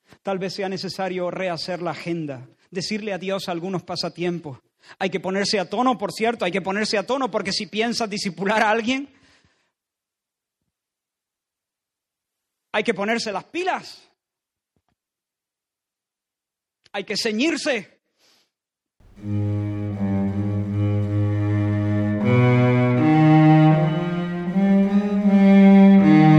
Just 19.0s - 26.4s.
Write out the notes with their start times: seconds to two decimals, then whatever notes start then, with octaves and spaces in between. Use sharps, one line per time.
19.20 G#2
19.95 G2
20.34 G#2
20.70 G#2
21.08 G#2
22.22 B2
22.99 D#3
23.75 F3
24.50 G3
24.88 G#3
25.26 G3
26.02 D#3